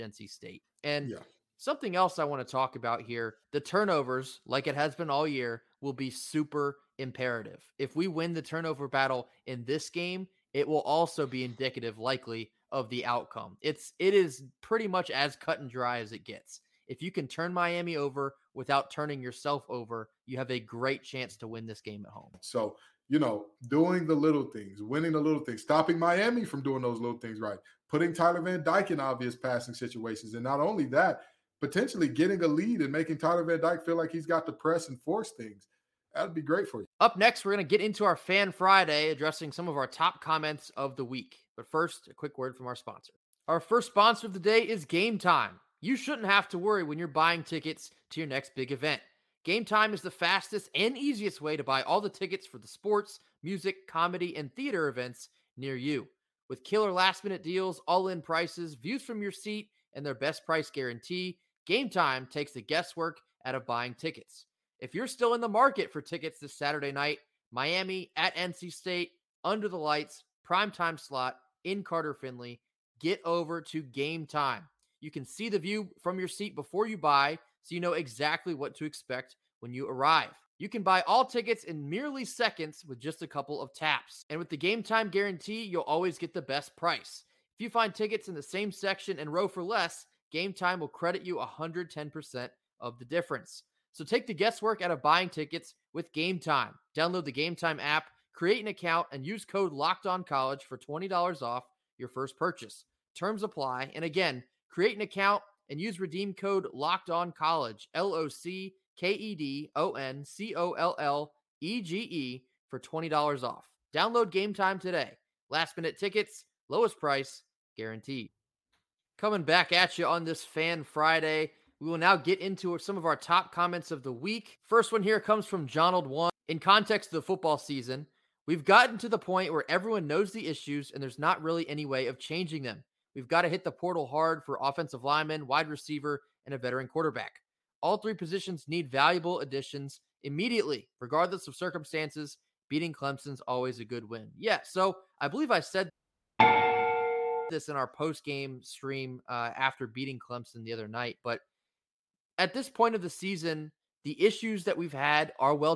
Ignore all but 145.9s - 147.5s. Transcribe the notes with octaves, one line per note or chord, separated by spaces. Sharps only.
A#4 B4 F5 F#5 A5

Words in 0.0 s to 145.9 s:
NC State. And yeah. something else I want to talk about here the turnovers, like it has been all year, will be super imperative. If we win the turnover battle in this game, it will also be indicative likely of the outcome. It's it is pretty much as cut and dry as it gets. If you can turn Miami over without turning yourself over, you have a great chance to win this game at home. So, you know, doing the little things, winning the little things, stopping Miami from doing those little things right, putting Tyler Van Dyke in obvious passing situations. And not only that, potentially getting a lead and making Tyler Van Dyke feel like he's got to press and force things. That'd be great for you. Up next, we're going to get into our Fan Friday, addressing some of our top comments of the week. But first, a quick word from our sponsor. Our first sponsor of the day is Game Time. You shouldn't have to worry when you're buying tickets to your next big event. Game Time is the fastest and easiest way to buy all the tickets for the sports, music, comedy, and theater events near you. With killer last minute deals, all in prices, views from your seat, and their best price guarantee, Game Time takes the guesswork out of buying tickets. If you're still in the market for tickets this Saturday night, Miami at NC State, under the lights, prime time slot in Carter Finley, get over to Game Time. You can see the view from your seat before you buy, so you know exactly what to expect when you arrive. You can buy all tickets in merely seconds with just a couple of taps. And with the game time guarantee, you'll always get the best price. If you find tickets in the same section and row for less, Game Time will credit you 110% of the difference. So take the guesswork out of buying tickets with Game Time. Download the Game Time app, create an account, and use code Locked On College for $20 off your first purchase. Terms apply. And again, create an account and use redeem code Locked On College L O C K E D O N C O L L E G E for $20 off. Download Game Time today. Last minute tickets, lowest price guaranteed. Coming back at you on this Fan Friday. We will now get into some of our top comments of the week. First one here comes from Jonald One. In context of the football season, we've gotten to the point where everyone knows the issues and there's not really any way of changing them. We've got to hit the portal hard for offensive linemen, wide receiver, and a veteran quarterback. All three positions need valuable additions immediately, regardless of circumstances. Beating Clemson's always a good win. Yeah, so I believe I said